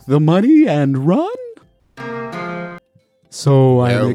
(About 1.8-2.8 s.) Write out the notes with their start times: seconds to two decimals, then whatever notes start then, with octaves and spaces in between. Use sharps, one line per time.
1.97 C3 A#3
2.32 F3 G#3 C5